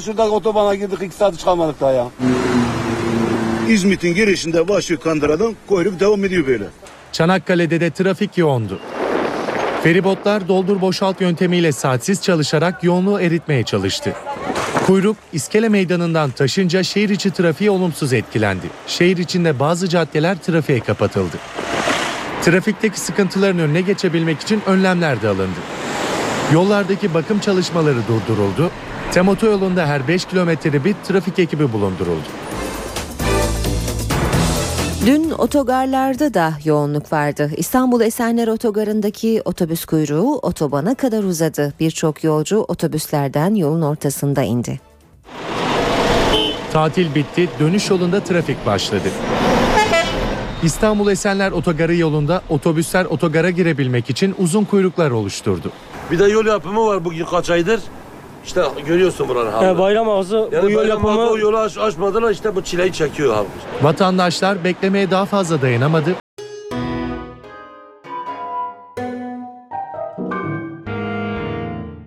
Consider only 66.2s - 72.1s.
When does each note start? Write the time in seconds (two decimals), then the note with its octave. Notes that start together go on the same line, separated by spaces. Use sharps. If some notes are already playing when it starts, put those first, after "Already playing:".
66.38 G#4
66.71 A#1 D#2 B2 B3 E4
67.43 D4 D#4 G#4 C5
68.04 F3 G3 C#4 B4
68.26 G#2 G3 C#4 G#4 B4 F5
68.97 B3
69.71 G5 A#5
69.94 D#5 E5
70.17 F#3 G3 A#3 B3 D#4
70.31 C6 D6 G6 C#7
70.43 A2 D3 E3
70.87 G#2 E3 G#3 A#3
71.36 E2 A2 D3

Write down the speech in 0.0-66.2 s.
şurada otobana girdik iki saat çıkamadık daha ya. İzmit'in girişinde başı kandıradan kuyruk devam ediyor böyle. Çanakkale'de de trafik yoğundu. Feribotlar doldur boşalt yöntemiyle saatsiz çalışarak yoğunluğu eritmeye çalıştı. Kuyruk iskele meydanından taşınca şehir içi trafiğe olumsuz etkilendi. Şehir içinde bazı caddeler trafiğe kapatıldı. Trafikteki sıkıntıların önüne geçebilmek için önlemler de alındı. Yollardaki bakım çalışmaları durduruldu. Tem otoyolunda her 5 kilometrede bir trafik ekibi bulunduruldu. Dün otogarlarda da yoğunluk vardı. İstanbul Esenler Otogarı'ndaki otobüs kuyruğu otobana kadar uzadı. Birçok yolcu otobüslerden yolun ortasında indi. Tatil bitti, dönüş yolunda trafik başladı. İstanbul Esenler Otogarı yolunda otobüsler otogara girebilmek için uzun kuyruklar oluşturdu. Bir de yol yapımı var bugün kaç aydır. İşte görüyorsun buranın halini. He, bayram ağzı yani bu yol bayram yapımı o yolu aç, açmadılar işte bu çileyi çekiyor abi. Vatandaşlar beklemeye daha fazla dayanamadı.